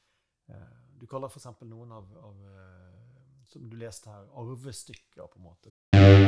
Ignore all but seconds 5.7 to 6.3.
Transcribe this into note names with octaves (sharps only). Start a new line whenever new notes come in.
G2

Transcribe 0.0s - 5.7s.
Eh, du kaller f.eks. noen av, av, eh, som du leste her, arvestykker. på en måte.